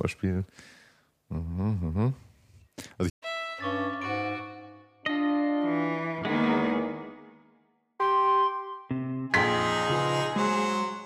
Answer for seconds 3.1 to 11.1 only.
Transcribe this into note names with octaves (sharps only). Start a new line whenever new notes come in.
E5
G2 C#4 C#6 D6 A6
G#2 F#4 D7
D4 F4 D#5
E3
E2 D#3 G#3 A#3 B3 G#4
G4 C6
C3
A#1 F2 F3 D#4 G#4 G5 C6 B6
C#3 F4 B4
F#3 G#3 C5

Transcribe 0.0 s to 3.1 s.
Beispiel. Mhm, mhm. Also